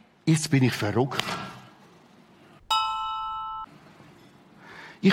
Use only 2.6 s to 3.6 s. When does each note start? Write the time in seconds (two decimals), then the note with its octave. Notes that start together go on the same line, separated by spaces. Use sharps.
2.71 A5 C6 E6 F#7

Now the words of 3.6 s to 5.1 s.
Ich